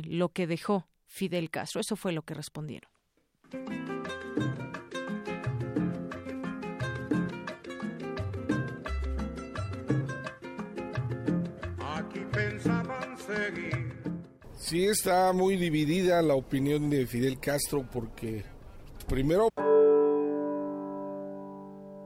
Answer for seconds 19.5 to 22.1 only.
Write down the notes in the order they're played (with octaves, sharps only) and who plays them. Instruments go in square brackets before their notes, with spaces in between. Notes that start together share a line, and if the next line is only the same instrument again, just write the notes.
[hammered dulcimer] D3 G3 G#5